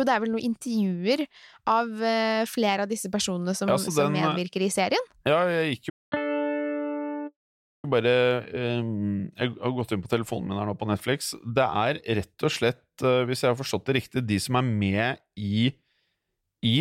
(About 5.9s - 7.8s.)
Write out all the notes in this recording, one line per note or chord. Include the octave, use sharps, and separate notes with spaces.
D4 A4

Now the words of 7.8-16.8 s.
jo bare ehm, Jeg har gått inn på telefonen min her nå på Netflix. Det er rett og slett, uh, hvis jeg har forstått det riktig, de som er med i, i